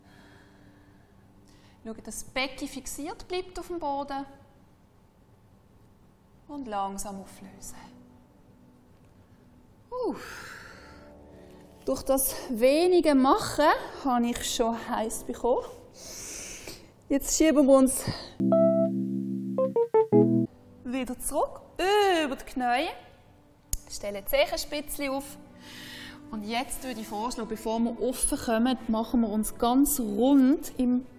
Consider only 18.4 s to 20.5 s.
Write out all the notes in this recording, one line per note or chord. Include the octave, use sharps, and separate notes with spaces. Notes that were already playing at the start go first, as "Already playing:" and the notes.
Already playing: B2 G3 C4 E4
E5
C5
A#4
A4
B2 G#3 B3 E4 G#4